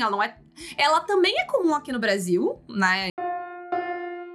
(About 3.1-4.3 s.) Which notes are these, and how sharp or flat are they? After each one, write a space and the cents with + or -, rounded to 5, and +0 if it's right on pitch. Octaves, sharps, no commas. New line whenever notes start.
F4 +15
F4 +5